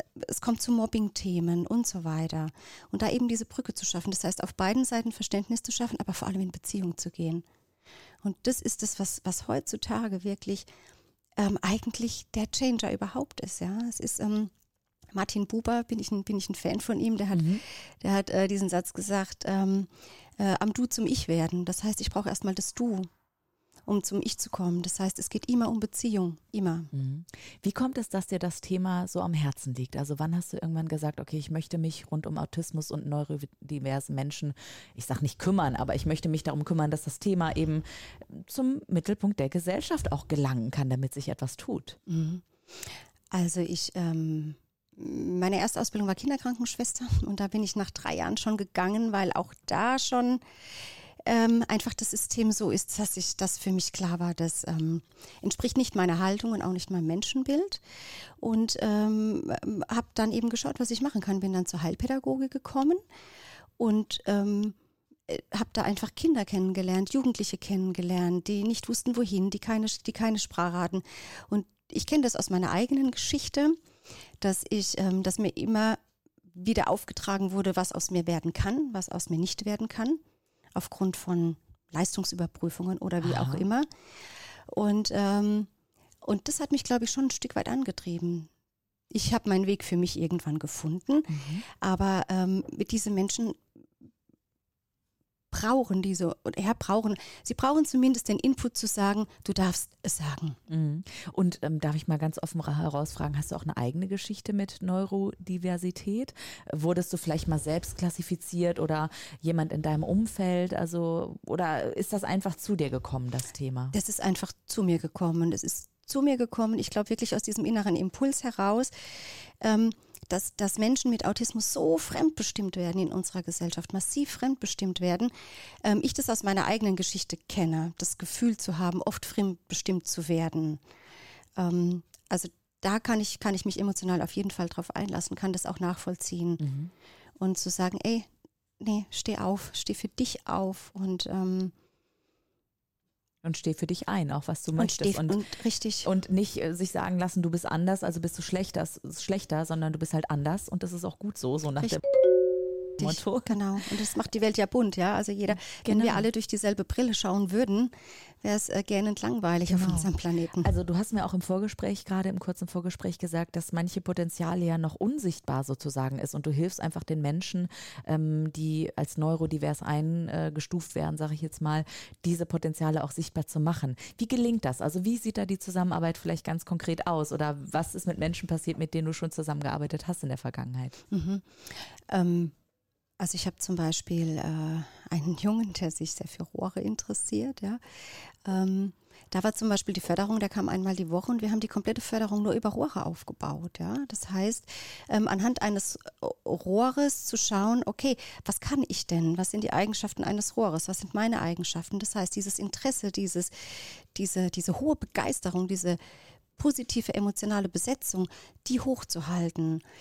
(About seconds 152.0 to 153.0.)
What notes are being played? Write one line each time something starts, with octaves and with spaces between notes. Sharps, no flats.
C#5
C5
F#4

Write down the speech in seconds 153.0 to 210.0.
dem Motto. Genau. Und das macht die Welt ja bunt, ja. Also jeder, genau. wenn wir genau. alle durch dieselbe Brille schauen würden, wäre es äh, gähnend langweilig genau. auf unserem Planeten. Also du hast mir auch im Vorgespräch, gerade im kurzen Vorgespräch gesagt, dass manche Potenziale ja noch unsichtbar sozusagen ist und du hilfst einfach den Menschen, ähm, die als neurodivers eingestuft werden, sage ich jetzt mal, diese Potenziale auch sichtbar zu machen. Wie gelingt das? Also wie sieht da die Zusammenarbeit vielleicht ganz konkret aus oder was ist mit Menschen passiert, mit denen du schon zusammengearbeitet hast in der Vergangenheit? Mhm. Ähm also ich habe zum Beispiel äh, einen Jungen, der sich sehr für Rohre interessiert. Ja. Ähm, da war zum Beispiel die Förderung, der kam einmal die Woche und wir haben die komplette Förderung nur über Rohre aufgebaut. Ja. Das heißt, ähm, anhand eines Rohres zu schauen, okay, was kann ich denn? Was sind die Eigenschaften eines Rohres? Was sind meine Eigenschaften? Das heißt, dieses Interesse, dieses, diese, diese hohe Begeisterung, diese positive emotionale Besetzung, die hochzuhalten